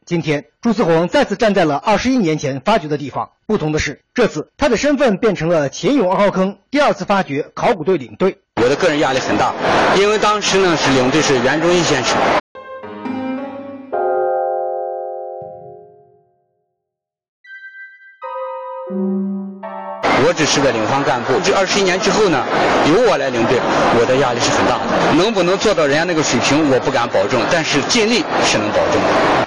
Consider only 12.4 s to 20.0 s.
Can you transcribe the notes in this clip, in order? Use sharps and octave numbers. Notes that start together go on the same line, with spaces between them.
C5
G#2
C4
C#4
F#4 G#4 C5 D#5 F5 G5
G6 B6
C5 A#5 B5 D#6
G3 F#4
D5 E5 G5 A5 A#5 C#6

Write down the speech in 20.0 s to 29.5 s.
我只是个领方干部。这二十一年之后呢，由我来领队，我的压力是很大的。能不能做到人家那个水平，我不敢保证，但是尽力是能保证的。